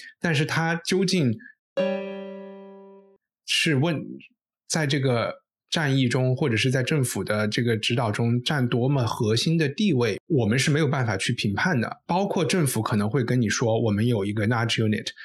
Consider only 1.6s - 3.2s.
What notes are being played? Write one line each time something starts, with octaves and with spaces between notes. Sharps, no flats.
G3 C#5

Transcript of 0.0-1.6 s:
但是它究竟